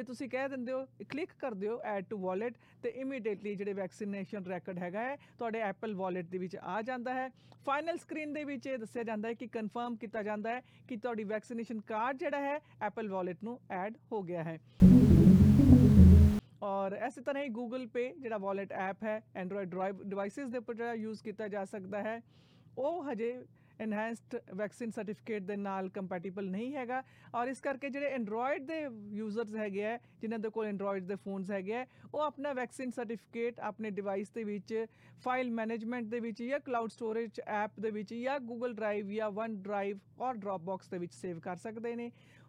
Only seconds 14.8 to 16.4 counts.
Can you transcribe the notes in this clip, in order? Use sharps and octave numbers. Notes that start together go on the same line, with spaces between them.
F#2 C#3 F#3
B3
G#3
F#2 C#3 E3
G#3
F#3
F#2 C#3 G#3
C#4
F#2 C#3 B3
G#3
E2 C#3 F#3
G#3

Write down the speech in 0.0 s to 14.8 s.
ਤੁਸੀਂ ਕਹਿ ਦਿੰਦੇ ਹੋ ਕਲਿੱਕ ਕਰਦੇ ਹੋ ਐਡ ਟੂ ਵਾਲਟ ਤੇ ਇਮੀਡੀਏਟਲੀ ਜਿਹੜੇ ਵੈਕਸੀਨੇਸ਼ਨ ਰੈਕੋਰਡ ਹੈਗਾ ਹੈ, ਤੁਹਾਡੇ ਐਪਲ ਵਾਲਟ ਦੇ ਵਿੱਚ ਆ ਜਾਂਦਾ ਹੈ। ਫਾਈਨਲ ਸਕਰੀਨ ਦੇ ਵਿੱਚ ਇਹ ਦੱਸਿਆ ਜਾਂਦਾ ਹੈ ਕਿ ਕਨਫਰਮ ਕੀਤਾ ਜਾਂਦਾ ਹੈ ਕਿ ਤੁਹਾਡੀ ਵੈਕਸੀਨੇਸ਼ਨ ਕਾਰਡ ਜਿਹੜਾ ਹੈ ਐਪਲ ਵਾਲਟ ਨੂੰ ਐਡ ਹੋ ਗਿਆ ਹੈ।